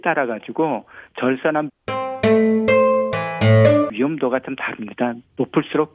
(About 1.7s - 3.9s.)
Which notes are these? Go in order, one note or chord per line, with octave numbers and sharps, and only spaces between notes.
C4
A3
C5
E3
A2
D4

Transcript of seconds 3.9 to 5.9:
위험도가 좀 다릅니다. 높을수록